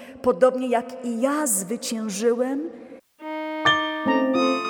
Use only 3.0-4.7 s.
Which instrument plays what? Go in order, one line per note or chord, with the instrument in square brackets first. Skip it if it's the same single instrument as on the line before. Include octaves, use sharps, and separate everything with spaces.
[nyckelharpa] D#4
[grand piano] D6 A6 G7
[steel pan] A3 C#4 A#5 [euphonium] C4
[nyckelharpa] A3 D#6 [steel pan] F4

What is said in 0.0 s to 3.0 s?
podobnie jak i ja zwyciężyłem